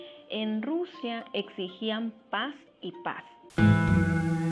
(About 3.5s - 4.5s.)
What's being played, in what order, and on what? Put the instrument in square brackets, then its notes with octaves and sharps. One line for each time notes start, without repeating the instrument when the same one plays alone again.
[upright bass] G#2 [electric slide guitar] E3
[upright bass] F#2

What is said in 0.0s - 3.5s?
En Rusia exigían paz y paz.